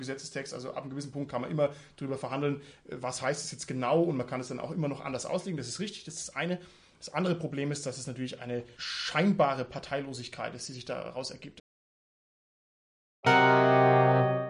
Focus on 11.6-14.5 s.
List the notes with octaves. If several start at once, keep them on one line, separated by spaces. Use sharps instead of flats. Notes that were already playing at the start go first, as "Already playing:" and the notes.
C3 F#3 G4 A#4 C#5 D#5 F#5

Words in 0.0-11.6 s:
Gesetzestext. Also ab einem gewissen Punkt kann man immer darüber verhandeln, was heißt es jetzt genau und man kann es dann auch immer noch anders auslegen. Das ist richtig, das ist das eine. Das andere Problem ist, dass es natürlich eine scheinbare Parteilosigkeit ist, die sich daraus ergibt.